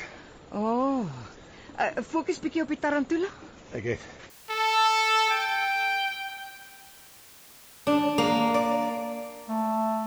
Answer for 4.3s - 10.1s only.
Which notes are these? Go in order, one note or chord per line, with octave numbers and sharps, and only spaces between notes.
A4
G5
D4
A#3
D5
A3